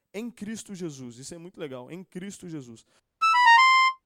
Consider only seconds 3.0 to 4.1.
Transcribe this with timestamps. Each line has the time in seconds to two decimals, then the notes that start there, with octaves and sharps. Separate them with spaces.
3.22 E6
3.34 B5
3.46 A#5
3.58 C6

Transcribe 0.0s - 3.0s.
em Cristo Jesus. Isso é muito legal, em Cristo Jesus.